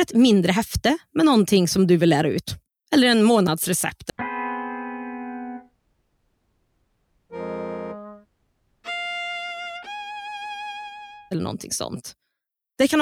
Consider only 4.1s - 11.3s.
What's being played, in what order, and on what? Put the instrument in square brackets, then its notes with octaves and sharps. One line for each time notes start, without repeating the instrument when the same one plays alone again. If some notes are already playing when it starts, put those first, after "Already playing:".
[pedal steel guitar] B3 C4 G#4 B4 C5
[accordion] F2 F3 A#4 [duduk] G#3
[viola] F5
G#5